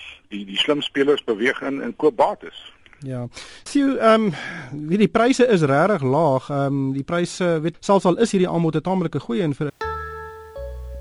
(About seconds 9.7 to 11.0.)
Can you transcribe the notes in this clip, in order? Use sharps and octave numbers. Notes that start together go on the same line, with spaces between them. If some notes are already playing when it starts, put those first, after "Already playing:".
D#2 A4 G#6 A6
B1 C#5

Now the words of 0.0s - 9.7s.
die die slim spelers beweeg in in koop bates Ja. Sien, ehm um, wie die pryse is regtig laag. Ehm um, die pryse weet selfs al is hierdie aanbod 'n tamelike goeie in vir